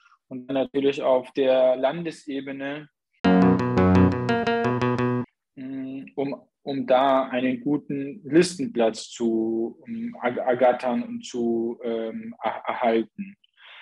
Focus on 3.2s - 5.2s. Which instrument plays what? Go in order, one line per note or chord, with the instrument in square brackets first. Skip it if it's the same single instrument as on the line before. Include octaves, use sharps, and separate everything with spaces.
[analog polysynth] F#2 [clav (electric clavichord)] A#3
[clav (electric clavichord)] B2
B2
[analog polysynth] F#2 [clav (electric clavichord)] F#3
[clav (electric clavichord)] B2
B2
A#3
A#3
B2
B2
B2